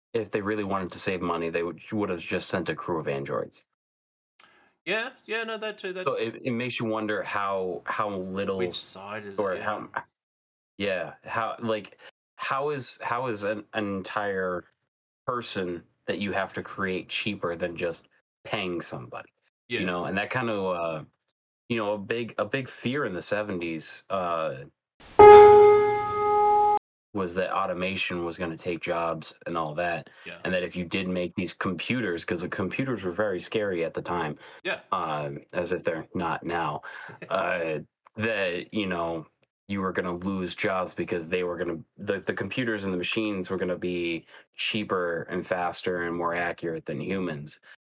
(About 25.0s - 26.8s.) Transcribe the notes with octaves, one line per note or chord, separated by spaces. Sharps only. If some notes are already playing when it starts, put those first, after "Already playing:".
G#4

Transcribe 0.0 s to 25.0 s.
if they really wanted to save money, they would would have just sent a crew of androids." yeah, yeah, no, that too. That So it, it makes you wonder how how little which side is or it? how yeah how like how is how is an, an entire person that you have to create cheaper than just paying somebody yeah. you know and that kind of uh you know a big a big fear in the 70s uh